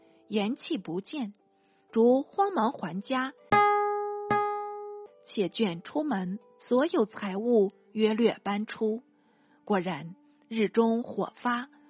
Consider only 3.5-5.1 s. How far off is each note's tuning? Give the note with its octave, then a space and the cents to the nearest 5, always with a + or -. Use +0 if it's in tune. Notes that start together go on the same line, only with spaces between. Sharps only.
G#4 -10
G#4 -5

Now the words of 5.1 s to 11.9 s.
且卷出门，所有财物约略搬出。果然，日中火发，